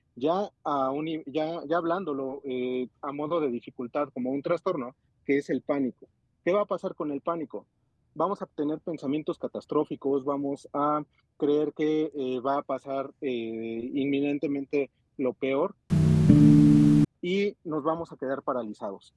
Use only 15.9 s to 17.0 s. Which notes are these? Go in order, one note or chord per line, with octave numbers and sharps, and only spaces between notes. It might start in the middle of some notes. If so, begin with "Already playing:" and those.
Already playing: F#2 D#3 F#3 A3
C3 D#3 A3 D4